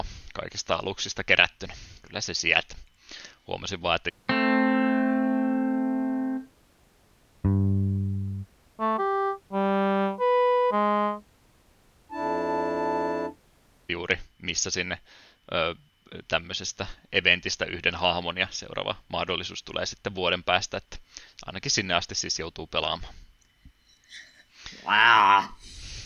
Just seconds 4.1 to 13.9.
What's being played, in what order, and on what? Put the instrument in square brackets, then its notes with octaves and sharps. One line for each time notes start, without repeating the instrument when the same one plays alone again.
[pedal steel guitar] A3 C4
[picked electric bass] G2
[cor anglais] A3
G4
G3
B4
G#3
[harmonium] F2 D4 E4 A5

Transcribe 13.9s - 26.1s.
juuri missä sinne ö, tämmöisestä eventistä yhden hahmon ja seuraava mahdollisuus tulee sitten vuoden päästä, että ainakin sinne asti siis joutuu pelaamaan. Wow.